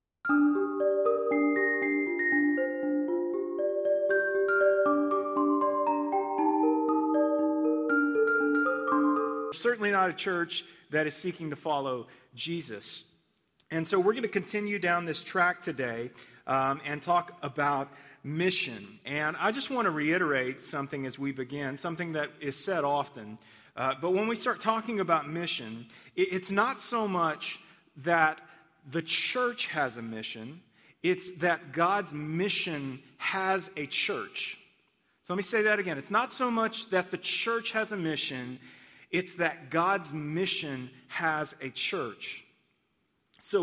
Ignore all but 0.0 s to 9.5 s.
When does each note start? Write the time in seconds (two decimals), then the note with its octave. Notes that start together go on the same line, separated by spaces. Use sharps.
0.25 F6
0.29 D4 D#6
0.55 G4
0.80 D5
1.05 A#4 D#6
1.31 D4 C7
1.56 G4 A#6
1.82 D4 C7
2.07 F4
2.19 A#6
2.32 D4
2.57 C5
2.83 D4
3.08 F4
3.34 G4
3.59 D5
3.85 D5
4.09 G4 G6
4.35 G4
4.48 F6
4.61 D5
4.86 D4 D6
5.11 G4 D6
5.36 D4 C6
5.61 D5 C6
5.87 D4 A#5
6.12 G4 G5
6.38 D#4 A5
6.63 A#4
6.88 D#4 D#6
7.14 D5
7.39 D#4
7.65 A#4
7.89 D4 F6
8.15 A4
8.27 F6
8.40 D4
8.55 F6
8.65 C5 D#6
8.88 D6
8.92 D4 C6
9.16 A4 D#6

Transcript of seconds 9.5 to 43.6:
certainly not a church that is seeking to follow Jesus. And so we're going to continue down this track today um, and talk about mission. And I just want to reiterate something as we begin, something that is said often. Uh, but when we start talking about mission, it, it's not so much that the church has a mission, it's that God's mission has a church. So let me say that again. It's not so much that the church has a mission, it's that God's mission has a church. So